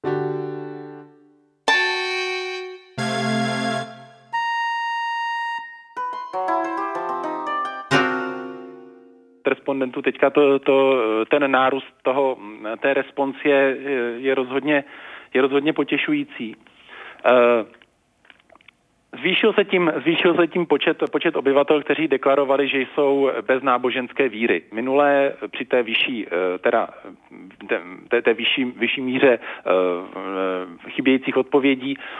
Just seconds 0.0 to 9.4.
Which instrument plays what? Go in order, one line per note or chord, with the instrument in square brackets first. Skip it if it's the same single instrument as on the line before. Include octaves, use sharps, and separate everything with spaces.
[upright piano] D3 D4 F#4 G4
[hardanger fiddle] F#4 G5 [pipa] A5
[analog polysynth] C3 A3 F5 G#6
[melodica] A#5
[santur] B4
C6
F#3
E4
C5
G4
F3
C4
D#4
D5
G5
[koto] C4 D4 F4 F#4 A#4 C5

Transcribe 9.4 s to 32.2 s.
respondentů, teďka to, to, ten nárůst toho, té respons je, je, rozhodně, je rozhodně potěšující. Zvýšil se tím, zvýšil se tím počet, počet obyvatel, kteří deklarovali, že jsou bez náboženské víry. Minulé při té vyšší, eh, teda té, té vyšší, vyšší míře uh, chybějících odpovědí